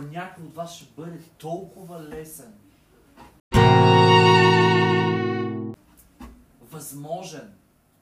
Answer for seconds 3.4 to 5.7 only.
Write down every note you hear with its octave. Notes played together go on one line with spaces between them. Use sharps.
A2 C3 E3 A#3 F#4 A#5